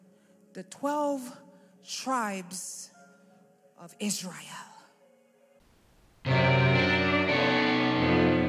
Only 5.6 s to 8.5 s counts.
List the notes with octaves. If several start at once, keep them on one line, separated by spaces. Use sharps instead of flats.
F#2 C3 A#4 D5
D4
B3 C#4 D#4 A4 C#5
F2 B3